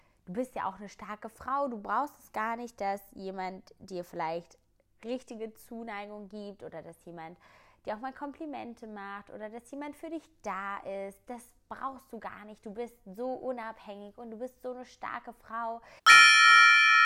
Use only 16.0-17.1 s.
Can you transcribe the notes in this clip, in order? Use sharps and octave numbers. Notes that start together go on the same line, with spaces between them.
E6 F6 A6 A#6 D7 D#7